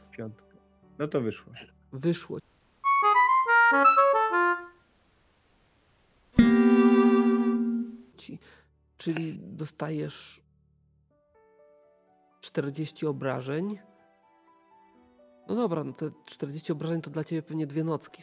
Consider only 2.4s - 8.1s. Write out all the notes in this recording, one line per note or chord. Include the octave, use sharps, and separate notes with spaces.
C#6
G#4
B5
C6
A#4
C#4
E6
C#5
A4
F4
A#3 B3 G4